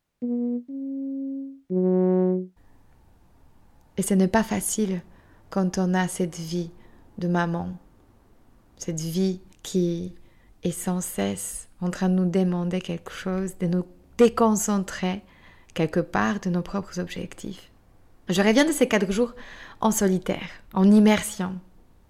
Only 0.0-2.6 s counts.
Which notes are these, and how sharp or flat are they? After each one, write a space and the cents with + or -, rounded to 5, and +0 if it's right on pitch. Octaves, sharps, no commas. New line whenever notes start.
B3 -40
C#4 -35
F#3 -10